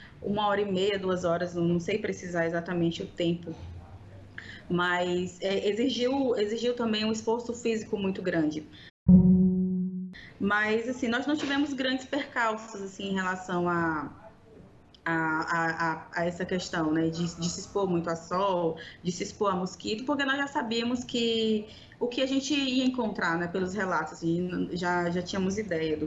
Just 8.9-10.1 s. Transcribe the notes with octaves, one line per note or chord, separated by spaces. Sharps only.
F#3